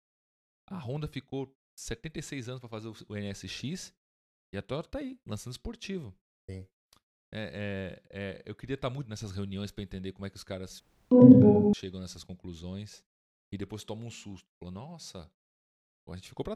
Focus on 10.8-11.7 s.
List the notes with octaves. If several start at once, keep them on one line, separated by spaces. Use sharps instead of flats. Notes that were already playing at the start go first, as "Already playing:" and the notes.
B3
C3
G#2
G#3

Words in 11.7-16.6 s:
chegam nessas conclusões e depois tomam um susto. Falou, nossa, a gente ficou para